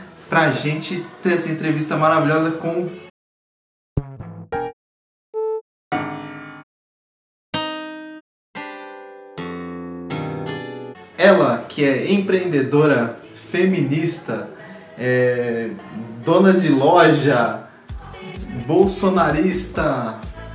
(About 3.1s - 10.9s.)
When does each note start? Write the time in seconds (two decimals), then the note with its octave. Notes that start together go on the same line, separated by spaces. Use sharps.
3.97 C3
4.19 G#2 E3 F3
4.52 E1 B2 D4 A#4 G5 G#5
5.34 A4
5.92 G#1 D3 F#5
7.54 D#4
8.55 D4 G4 B4 C5
9.38 F2 F#4
10.10 G2 B2 D#3
10.46 D4 G#4 D5